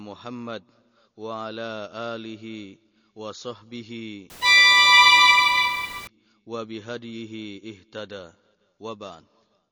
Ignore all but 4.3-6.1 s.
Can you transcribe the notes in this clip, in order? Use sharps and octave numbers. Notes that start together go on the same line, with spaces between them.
B5 D6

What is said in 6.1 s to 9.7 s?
وبهديه اهتدى وبعد